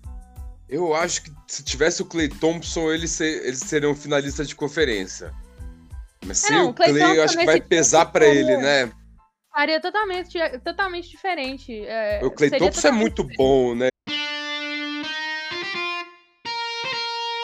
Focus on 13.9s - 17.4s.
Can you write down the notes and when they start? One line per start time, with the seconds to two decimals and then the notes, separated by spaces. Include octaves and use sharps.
14.09 D4
15.03 D#4
15.51 F4
15.63 G4
15.75 F4
16.46 A#4
16.85 C5
16.93 A#4